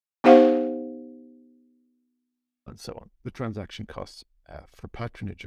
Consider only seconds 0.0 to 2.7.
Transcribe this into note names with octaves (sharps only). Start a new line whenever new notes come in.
B3 D#4 G4 C5 F5 F#5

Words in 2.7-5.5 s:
and so on, the transaction costs uh, for patronage